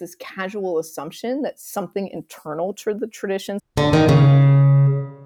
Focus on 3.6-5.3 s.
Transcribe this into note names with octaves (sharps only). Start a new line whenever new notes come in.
D3
D#3
C#3